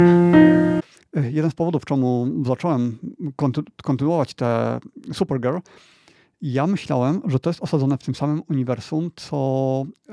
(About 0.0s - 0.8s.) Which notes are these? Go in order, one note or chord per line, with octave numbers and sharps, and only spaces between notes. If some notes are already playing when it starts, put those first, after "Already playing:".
Already playing: F3
D#4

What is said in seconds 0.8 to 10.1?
jeden z powodów, czemu zacząłem konty kontynuować tę Supergirl, ja myślałem, że to jest osadzone w tym samym uniwersum, co